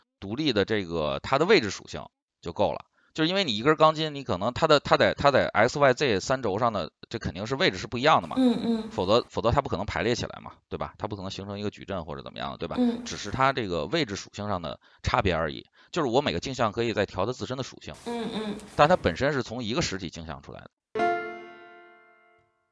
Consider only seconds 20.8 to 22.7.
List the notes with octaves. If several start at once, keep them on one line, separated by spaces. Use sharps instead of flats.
A3 F4